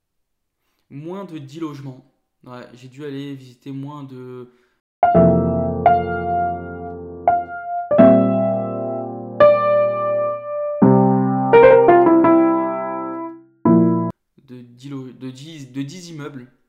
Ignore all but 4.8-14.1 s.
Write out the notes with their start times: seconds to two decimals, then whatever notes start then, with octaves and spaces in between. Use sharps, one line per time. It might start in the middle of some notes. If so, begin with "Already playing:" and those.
5.03 F5
5.15 F2 C3 E3 A#3 E5
5.86 F5
7.27 F5
7.91 D5
7.98 A#2 G3 C4 E5
9.40 D5
10.82 C3 G3 C4
11.53 A#4
11.63 C5
11.71 A#4
11.88 F4
12.06 E4
12.24 E4
13.65 A#2 F3 A#3 E4